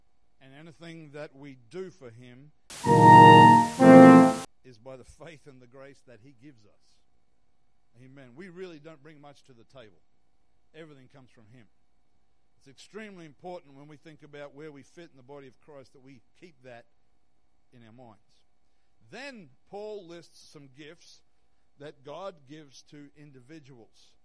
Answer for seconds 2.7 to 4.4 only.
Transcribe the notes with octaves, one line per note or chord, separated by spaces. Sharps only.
F#1 A#2 D#3 A#3 A5 A#5
B2 E3 F3 A3 A#3 C4